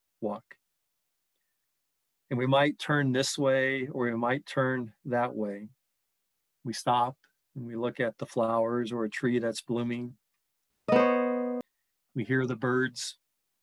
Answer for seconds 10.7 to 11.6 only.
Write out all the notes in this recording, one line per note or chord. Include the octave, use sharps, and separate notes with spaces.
B3 C5 C#5 D#5